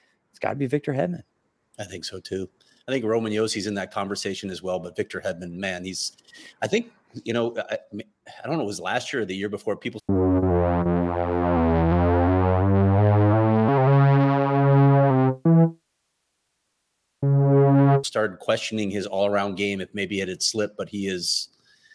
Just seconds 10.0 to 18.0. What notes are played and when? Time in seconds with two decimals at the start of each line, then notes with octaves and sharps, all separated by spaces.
10.09 G2
10.15 F#2
10.42 F#2
10.50 F2
10.85 F2
11.56 E2
11.92 F2
12.27 F#2
12.62 G2
12.98 G#2
13.33 A2
13.68 C#3
13.78 C3
13.87 C#3
15.10 C3
15.45 E3
17.22 C#3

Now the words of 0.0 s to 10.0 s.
it's got to be Victor Hedman. I think so too. I think Roman Josi's in that conversation as well, but Victor Hedman, man, he's. I think you know, I, I don't know, it was last year or the year before people